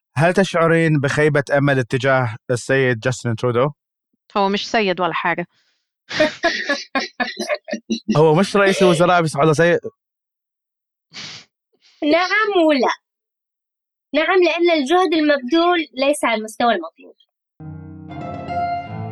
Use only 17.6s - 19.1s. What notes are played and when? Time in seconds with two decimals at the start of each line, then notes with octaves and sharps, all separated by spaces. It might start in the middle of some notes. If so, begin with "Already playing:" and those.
Already playing: F#2 D#3
18.08 F2 C#3 F3 F5
18.21 E5
18.34 E5
18.48 F5
18.86 A2 E3